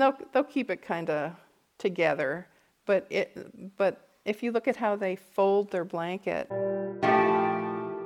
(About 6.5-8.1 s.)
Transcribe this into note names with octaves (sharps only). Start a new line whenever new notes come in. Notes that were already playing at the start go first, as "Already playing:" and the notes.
Already playing: A#2 G3
A#2 F3 A3 E4 G4